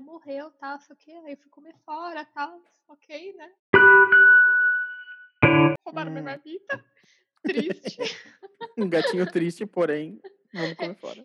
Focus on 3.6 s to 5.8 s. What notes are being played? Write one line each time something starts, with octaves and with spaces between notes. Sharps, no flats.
G4 B5 F#6
F#6
D3 E4 C#5